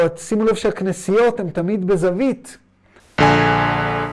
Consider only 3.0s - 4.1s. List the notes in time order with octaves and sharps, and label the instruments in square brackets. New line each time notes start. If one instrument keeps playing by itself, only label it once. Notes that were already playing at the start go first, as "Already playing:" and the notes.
[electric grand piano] A#1 D3 G#5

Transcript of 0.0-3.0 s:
שימו לב שהכנסיות הן תמיד בזווית,